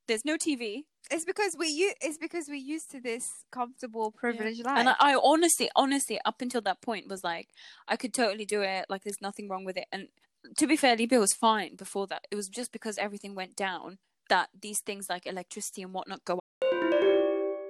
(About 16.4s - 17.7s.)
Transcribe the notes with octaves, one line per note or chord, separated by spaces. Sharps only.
C5
F4
E4
D5
G4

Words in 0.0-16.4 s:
There's no TV. It's because we u- it's because we're used to this comfortable, privileged life. And I, I honestly, honestly, up until that point, was like, I could totally do it. Like, there's nothing wrong with it. And to be fair, Libya was fine before that. It was just because everything went down that these things like electricity and whatnot go